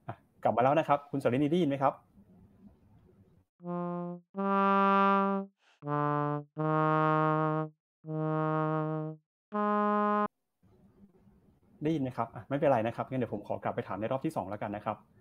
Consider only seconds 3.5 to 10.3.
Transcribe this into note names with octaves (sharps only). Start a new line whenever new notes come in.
F3
G3
D3
D#3
D#3
G#3